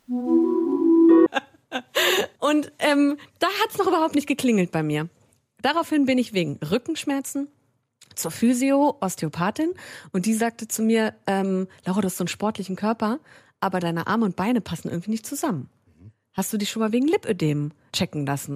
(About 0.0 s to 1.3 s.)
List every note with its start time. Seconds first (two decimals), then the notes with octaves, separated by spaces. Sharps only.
0.09 B3
0.26 E4
0.42 F#4
0.53 E4
0.65 C#4
0.72 F#4
0.76 E4
1.09 F#4 B4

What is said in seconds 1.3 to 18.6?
und ähm, da hat's noch überhaupt nicht geklingelt bei mir. Daraufhin bin ich wegen Rückenschmerzen zur Physio, Osteopathin und die sagte zu mir, ähm, Laura, du hast so einen sportlichen Körper, aber deine Arme und Beine passen irgendwie nicht zusammen. Hast du dich schon mal wegen Lipödem checken lassen?